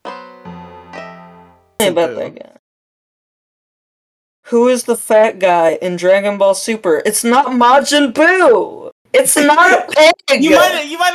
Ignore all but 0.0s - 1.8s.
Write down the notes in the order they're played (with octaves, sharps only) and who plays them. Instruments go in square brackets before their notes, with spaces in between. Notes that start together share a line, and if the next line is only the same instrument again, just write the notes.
[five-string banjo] F#3 B3 C5
[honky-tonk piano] F2
[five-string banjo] G4 D#5 E5